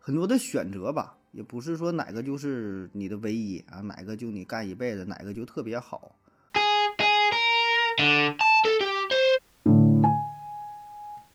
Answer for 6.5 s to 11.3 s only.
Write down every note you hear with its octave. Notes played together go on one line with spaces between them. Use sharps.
G#4
G#4
A#4
D3
A5
A4
G4
C5
A2 D3
G#5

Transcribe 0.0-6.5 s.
很多的选择吧，也不是说哪个就是你的唯一啊，哪个就你干一辈子，哪个就特别好，